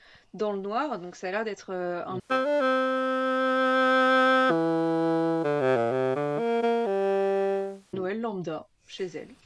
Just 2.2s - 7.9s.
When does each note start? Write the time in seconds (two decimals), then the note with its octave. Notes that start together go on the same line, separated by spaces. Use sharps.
2.31 C4
2.45 D4
2.61 C4
4.51 E3
5.44 D3
5.61 C3
5.76 A#2
5.92 C3
6.16 D3
6.39 A#3
6.63 A#3
6.86 G3